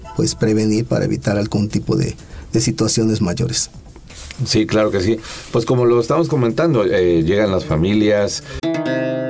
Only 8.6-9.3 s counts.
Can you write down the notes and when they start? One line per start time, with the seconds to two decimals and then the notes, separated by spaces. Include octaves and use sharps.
8.63 E3
8.74 D#3
8.86 C3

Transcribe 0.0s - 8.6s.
pues prevenir para evitar algún tipo de, de situaciones mayores. Sí, claro que sí. Pues como lo estamos comentando, eh, llegan las familias,